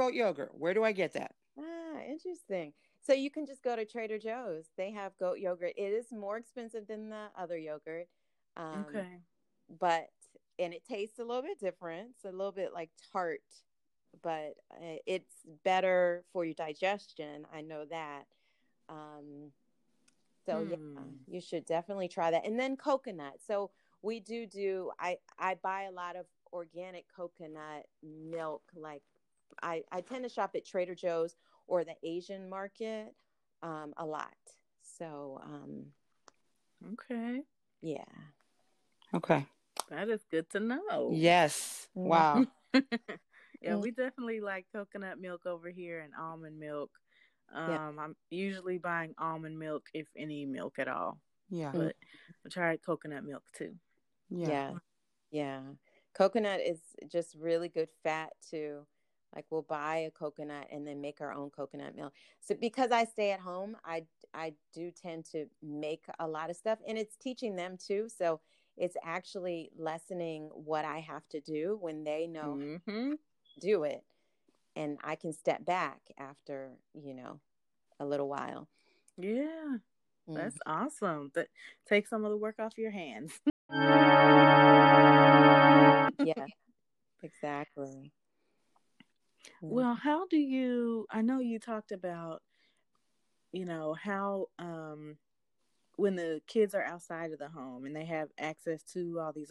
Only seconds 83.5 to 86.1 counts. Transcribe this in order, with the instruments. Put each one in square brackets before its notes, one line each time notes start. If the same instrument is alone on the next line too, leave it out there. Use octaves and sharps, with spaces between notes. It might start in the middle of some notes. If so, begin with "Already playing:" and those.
[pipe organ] D3 C#4 D#4 A4 G6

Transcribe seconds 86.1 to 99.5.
yeah exactly. Well, how do you? I know you talked about, you know, how um, when the kids are outside of the home and they have access to all these